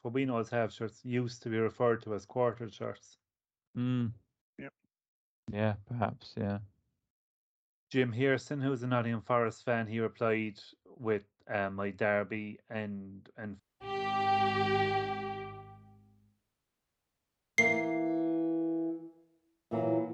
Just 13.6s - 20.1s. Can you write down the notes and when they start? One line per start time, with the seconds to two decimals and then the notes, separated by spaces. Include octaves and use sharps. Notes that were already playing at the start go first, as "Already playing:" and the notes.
13.81 G#1 G4
17.58 E3 A#3 C7
19.71 A#2 E3 F#3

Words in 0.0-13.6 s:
what we know as halved shirts, used to be referred to as quarter shirts. mm. Yeah, perhaps yeah. Jim Hearson, who's a Nottingham Forest fan, he replied with uh, my Derby and and